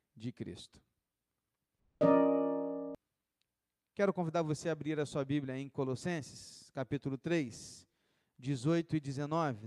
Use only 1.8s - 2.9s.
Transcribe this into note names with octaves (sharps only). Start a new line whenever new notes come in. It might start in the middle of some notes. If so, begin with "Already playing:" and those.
F3 C#4 A#4 D5 D#5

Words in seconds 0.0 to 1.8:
de Cristo.